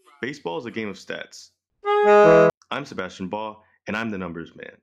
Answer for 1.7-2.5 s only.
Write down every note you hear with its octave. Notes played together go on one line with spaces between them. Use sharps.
G#4
G#3
E3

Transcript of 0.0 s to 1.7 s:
Baseball is a game of stats.